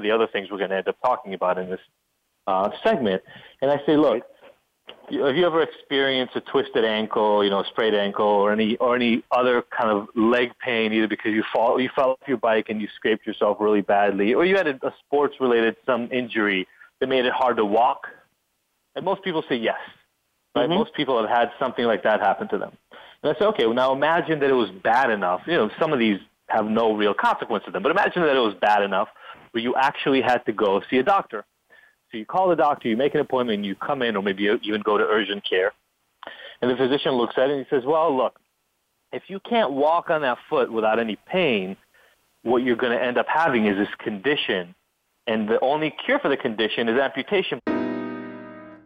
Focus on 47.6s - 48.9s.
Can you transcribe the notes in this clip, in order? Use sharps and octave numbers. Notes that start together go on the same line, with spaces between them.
A#2 G3 B3 D#4 E4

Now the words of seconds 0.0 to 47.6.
the other things we're going to end up talking about in this uh, segment. And I say, look, have you ever experienced a twisted ankle, you know, sprayed ankle, or any or any other kind of leg pain, either because you fall you fell off your bike and you scraped yourself really badly, or you had a, a sports related some injury that made it hard to walk? And most people say yes. Right? Mm-hmm. Most people have had something like that happen to them. And I say, okay, well now imagine that it was bad enough. You know, some of these have no real consequence to them, but imagine that it was bad enough where you actually had to go see a doctor. So you call the doctor, you make an appointment, you come in, or maybe you even go to urgent care. And the physician looks at it and he says, well, look, if you can't walk on that foot without any pain, what you're going to end up having is this condition. And the only cure for the condition is amputation,